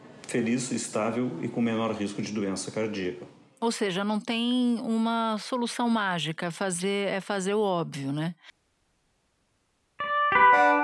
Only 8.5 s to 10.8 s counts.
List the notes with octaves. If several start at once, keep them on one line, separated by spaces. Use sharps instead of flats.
D5
G4 B4
D4 B4 D5 F#5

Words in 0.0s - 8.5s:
feliz, estável e com menor risco de doença cardíaca. Ou seja, não tem uma solução mágica, é fazer, é fazer o óbvio, né?